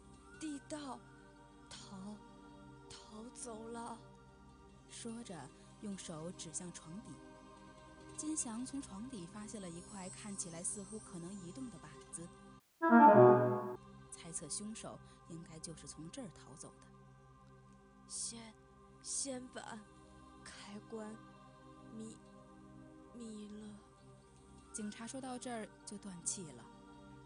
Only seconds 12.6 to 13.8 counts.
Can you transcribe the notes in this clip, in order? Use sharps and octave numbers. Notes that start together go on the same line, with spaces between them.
E4
A#3
D4
G#3
B2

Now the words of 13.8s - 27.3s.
猜测凶手应该就是从这儿逃走的。先先板，开关，米米勒。警察说到这儿就断气了。